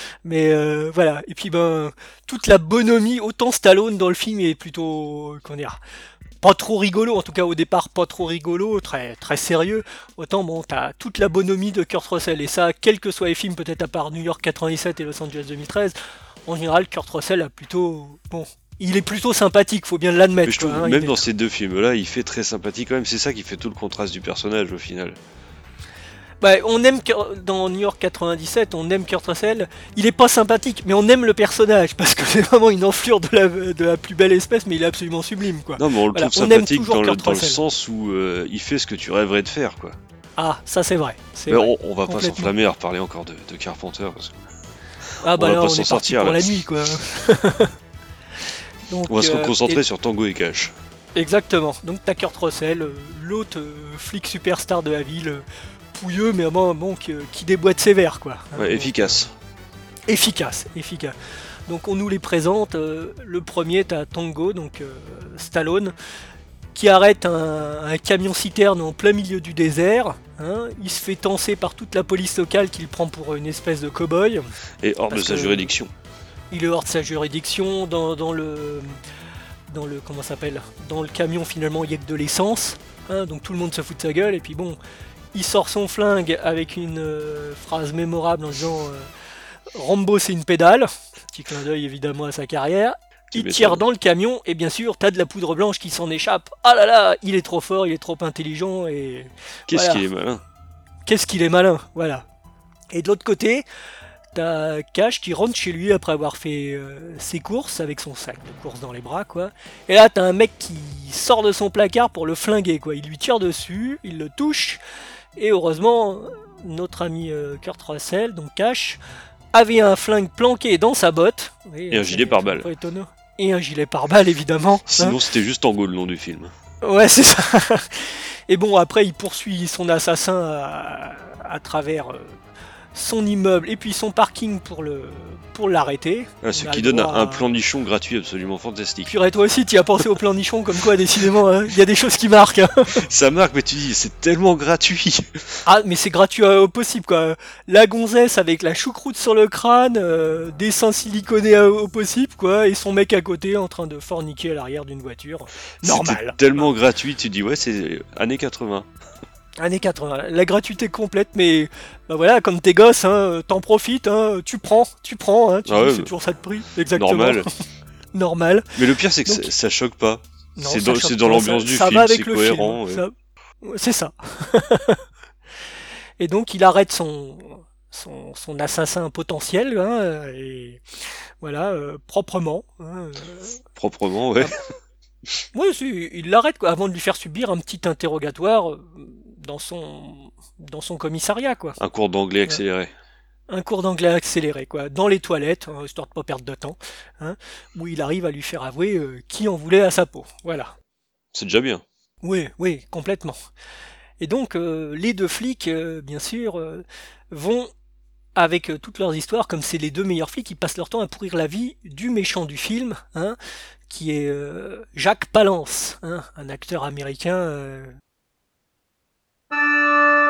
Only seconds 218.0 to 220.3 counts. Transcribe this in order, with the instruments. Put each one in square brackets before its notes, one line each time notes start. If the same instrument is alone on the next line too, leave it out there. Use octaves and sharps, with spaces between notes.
[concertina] D4 D5 E6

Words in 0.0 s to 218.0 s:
Mais euh, voilà. Et puis ben toute la bonhomie, autant Stallone dans le film est plutôt comment dire pas trop rigolo, en tout cas au départ pas trop rigolo, très très sérieux. Autant bon t'as toute la bonhomie de Kurt Russell et ça, quels que soient les films, peut-être à part New York 97 et Los Angeles 2013, en général Kurt Russell a plutôt bon, il est plutôt sympathique, faut bien l'admettre. quoi, hein, même est- dans ces deux films-là, il fait très sympathique quand même. C'est ça qui fait tout le contraste du personnage au final. Bah, on aime Kurt- dans New York 97, on aime Kurt Russell. Il est pas sympathique, mais on aime le personnage parce que c'est vraiment une enflure de la, de la plus belle espèce, mais il est absolument sublime, quoi. Non, mais on le Voilà, trouve sympathique dans, le, dans sens où euh, il fait ce que tu rêverais de faire, quoi. Ah, ça c'est vrai. c'est Mais vrai. on, on va pas s'enflammer à reparler encore de, de Carpenter parce que Ah bah on va là, pas on s'en est parti sortir, pour là. la nuit, quoi. Donc, on va se euh, concentrer et- sur Tango et Cash. Exactement. Donc t'as Kurt Russell, euh, l'autre euh, flic superstar de la ville, pouilleux, mais bon, bon qui, qui déboîte sévère, quoi. Ouais, donc, efficace. efficace, efficace. Donc on nous les présente. euh, le premier, t'as Tango, donc euh, Stallone, qui arrête un, un camion citerne en plein milieu du désert. hein. il se fait tancer par toute la police locale qu'il prend pour une espèce de cow-boy. Et hors de sa que- juridiction. Il est hors de sa juridiction. Dans, dans le dans le comment s'appelle Dans le camion finalement il y a que de l'essence. hein, donc tout le monde se fout de sa gueule et puis bon, il sort son flingue avec une euh, phrase mémorable en disant euh, Rambo c'est une pédale. Petit clin d'œil évidemment à sa carrière. Il tire dans le camion et bien sûr t'as de la poudre blanche qui s'en échappe. Ah là là, il est trop fort, il est trop intelligent et Qu'est-ce voilà. qu'il est malin qu'est-ce qu'il est malin, voilà. Et de l'autre côté, t'as Cash qui rentre chez lui après avoir fait euh, ses courses avec son sac de courses dans les bras, quoi. Et là, t'as un mec qui sort de son placard pour le flinguer, quoi. Il lui tire dessus, il le touche, et heureusement, notre ami euh, Kurt Russell, donc Cash, avait un flingue planqué dans sa botte. Et un gilet pare-balles. Et un gilet pare-balles, évidemment. hein. Sinon, c'était juste Tango le nom du film. Ouais, c'est ça. Et bon, après, il poursuit son assassin à, à travers euh, son immeuble et puis son parking pour le pour l'arrêter. Ah, ce qui donne un, à- plan nichon gratuit absolument fantastique. Purée, toi aussi, tu as pensé au plan nichon, comme quoi, décidément, hein, il y a des choses qui marquent. hein. Ça marque, mais tu dis, c'est tellement gratuit. Ah, mais c'est gratuit euh, au possible, quoi. La gonzesse avec la choucroute sur le crâne, euh, des seins siliconés euh, au possible, quoi, et son mec à côté en train de forniquer à l'arrière d'une voiture. Normal. tellement gratuit, tu dis, ouais, c'est années 80. Années 80, la gratuité complète, mais bah voilà, comme tes gosses, hein, t'en profites, hein, tu prends, tu prends, hein, tu Ah ouais, bah, toujours ça de prix, exactement. Normal. Normal. Mais le pire, c'est que Donc- ça, ça choque pas. C'est dans- l'ambiance ça- du ça film, va avec c'est le cohérent, ouais. C'est ça. et donc il arrête son, son, son assassin potentiel, hein, et voilà, euh, proprement. hein, euh, Proprement, ouais. Ouais, si, il l'arrête avant de lui faire subir un petit interrogatoire euh, dans son, dans son commissariat, quoi. Un cours d'anglais accéléré. un cours d'anglais accéléré, quoi, dans les toilettes, hein, histoire de pas perdre de temps, hein, où il arrive à lui faire avouer euh, qui en voulait à sa peau. Voilà. C'est déjà bien. Oui, oui, complètement. Et donc, euh, les deux flics, euh, bien sûr, euh, vont, avec toutes leurs histoires, comme c'est les deux meilleurs flics, ils passent leur temps à pourrir la vie du méchant du film, hein, qui est euh, Jacques Palance, hein, un acteur américain, euh,